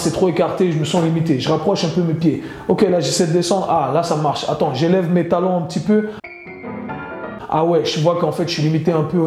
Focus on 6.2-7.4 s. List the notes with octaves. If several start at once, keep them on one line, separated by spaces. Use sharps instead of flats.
F4 C#7 D7
F#1 F#3 F#4 C7
F2 A2 F3 G#3 A#3 B3
D2 F#3 G3 C#4 A5 F6
C4 E4 F#4 A4 D5
A#1 G#3 A#3 D#5 D6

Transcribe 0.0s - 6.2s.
c'est trop écarté, je me sens limité. Je rapproche un peu mes pieds. Ok, là j'essaie de descendre. Ah, là ça marche. Attends, j'élève mes talons un petit peu.